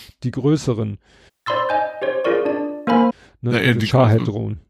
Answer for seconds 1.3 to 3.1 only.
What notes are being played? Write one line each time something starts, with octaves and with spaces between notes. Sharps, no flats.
C5 D5 B5 C6 E6 A6
D#5 G#5 G6
G4 C5 C#5
F4 G#4 A#4 D5 C#6
D4 D5
A#3 A#4 C5 G#5 B5